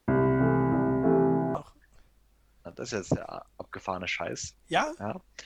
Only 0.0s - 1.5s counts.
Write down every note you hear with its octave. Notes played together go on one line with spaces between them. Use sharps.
C2
C3 E3 A3
C2
C3 E3 A3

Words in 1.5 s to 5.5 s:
ab, das ist jetzt der abgefahrene Scheiß. Ja? Ja,